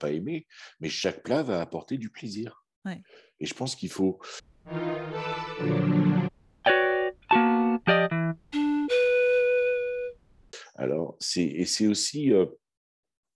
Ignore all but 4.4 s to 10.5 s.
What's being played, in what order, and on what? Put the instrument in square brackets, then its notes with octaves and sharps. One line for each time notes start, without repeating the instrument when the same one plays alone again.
[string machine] D#3 E3 D#4 F4
A4 B4 A5 D6 E6
A#2 D3 F3 F#3 D4
[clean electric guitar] F#4 B4 C#5 D5 G5
A#3 B3 F#4 A5
F3 G4 D5 D#5
E3
[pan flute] D4
B4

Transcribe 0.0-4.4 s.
pas aimer, mais chaque plat va apporter du plaisir. Et je pense qu'il faut.